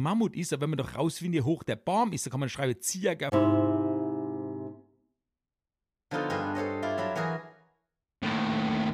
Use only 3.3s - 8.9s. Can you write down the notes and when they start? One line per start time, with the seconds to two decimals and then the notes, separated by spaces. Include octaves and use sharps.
3.32 G#2 C3 E4
6.11 D3 F3 B3 D#4 F4 A4
6.30 G2 D4 G#4 B4 D#5
6.55 A4 C5 C#5 D#5
6.82 E4 F4 D5 E5
6.98 F#3 E5 A5 B5
7.16 E3 F#4 G#4 A#4
8.22 D#2 A2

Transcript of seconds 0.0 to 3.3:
Mammut ist. Aber wenn man doch rausfindet, wie hoch der Baum ist, dann kann man schreiben, circa